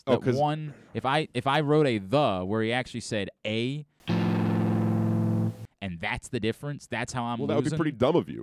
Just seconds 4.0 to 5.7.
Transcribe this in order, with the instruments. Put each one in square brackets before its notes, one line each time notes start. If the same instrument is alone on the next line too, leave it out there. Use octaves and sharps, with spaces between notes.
[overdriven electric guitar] A2 F3